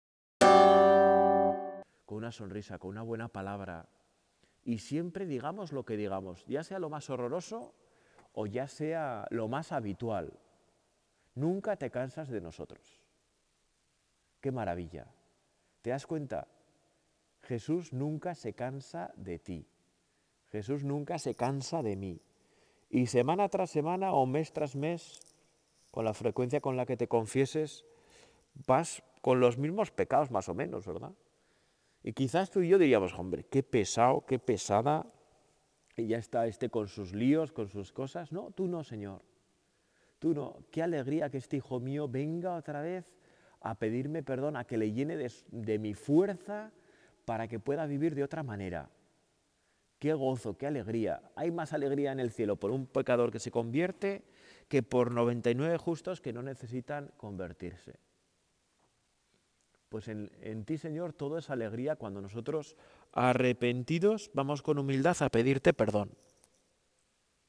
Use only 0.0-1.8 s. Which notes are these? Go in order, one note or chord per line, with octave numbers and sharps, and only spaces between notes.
F#2 G3 D5 G5